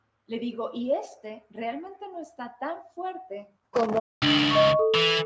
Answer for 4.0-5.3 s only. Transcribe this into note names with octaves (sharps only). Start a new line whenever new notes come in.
C#2 D#3 D4 F#7
D#5 C#6
A4
E3